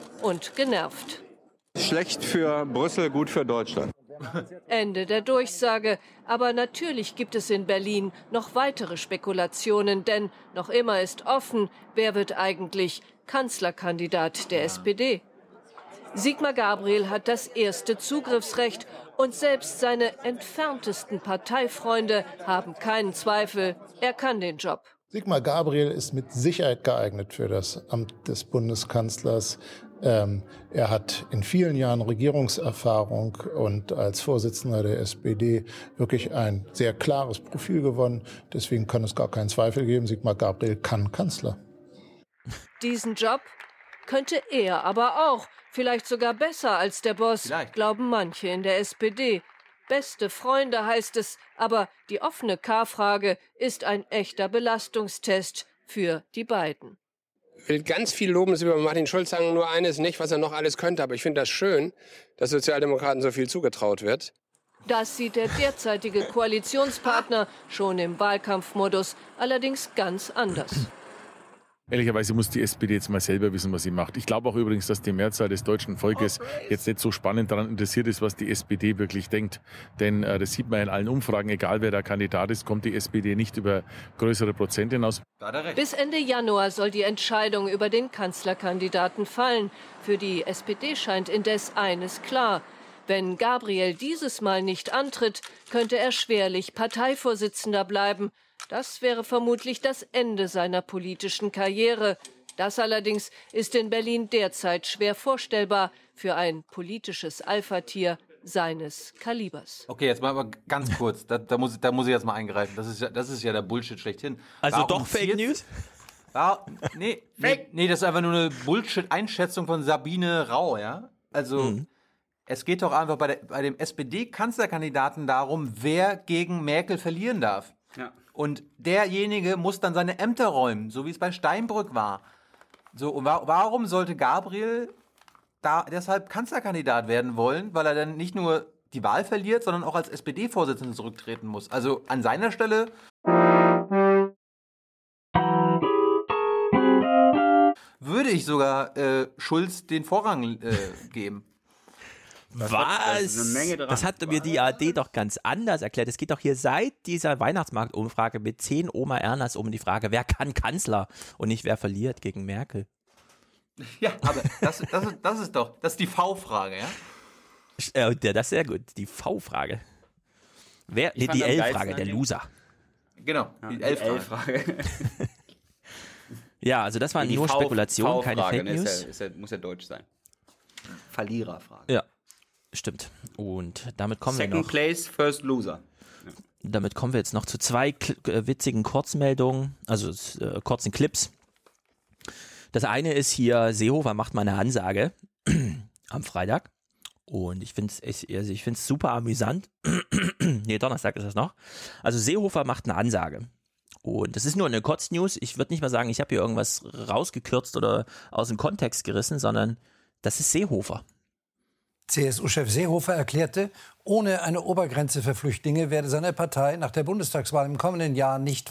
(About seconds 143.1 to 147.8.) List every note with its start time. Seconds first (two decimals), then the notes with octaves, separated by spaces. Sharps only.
143.27 F3 G3 A#3 D#4 E4
143.89 G3
145.35 E3 F#3 F#5 A#5 G6
145.82 E4 G4 G#4 C#5
146.30 G#4 A#4 A5 C#6
146.73 G3 C4 F#4 G#4
147.01 C4 D#5 F5
147.33 D4 G4 F5